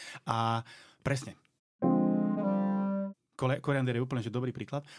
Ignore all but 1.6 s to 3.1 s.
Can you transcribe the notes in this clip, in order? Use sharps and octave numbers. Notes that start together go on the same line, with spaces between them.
D3 F3 G#3 C4
G#3
G3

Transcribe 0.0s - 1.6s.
A presne,